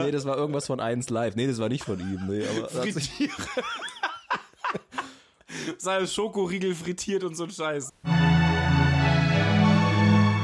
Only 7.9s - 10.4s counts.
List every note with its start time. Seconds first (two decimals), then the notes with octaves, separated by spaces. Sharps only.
8.03 E2 C#3 E3 F#5 A5
8.66 F#5 A5
8.97 E5 G#5
9.29 G#2 E3 D5 F#5
9.59 A5 C#6
9.91 A5 C#6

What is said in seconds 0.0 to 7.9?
Nee, das war irgendwas von 1 Live. Nee, das war nicht von ihm. Nee, aber Frittiere. Sei Schokoriegel frittiert und so ein Scheiß.